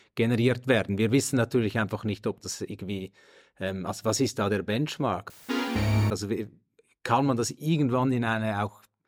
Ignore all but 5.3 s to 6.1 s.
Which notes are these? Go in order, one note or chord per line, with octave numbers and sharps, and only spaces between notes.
B3 C#4 F4 G#4 A#4 B4
A#3 G5
C#2 G#2 A3 A#5 C#7 D7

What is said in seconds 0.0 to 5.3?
generiert werden. Wir wissen natürlich einfach nicht, ob das irgendwie, ähm, also was ist da der Benchmark?